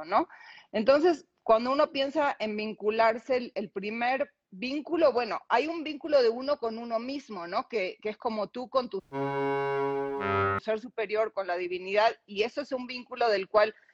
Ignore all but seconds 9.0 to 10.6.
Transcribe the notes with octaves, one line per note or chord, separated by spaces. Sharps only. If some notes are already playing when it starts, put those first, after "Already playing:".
C#3
G2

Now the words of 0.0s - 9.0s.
¿no? Entonces, cuando uno piensa en vincularse, el, primer vínculo, bueno, hay un vínculo de uno con uno mismo, ¿no? Que, es como tú con tu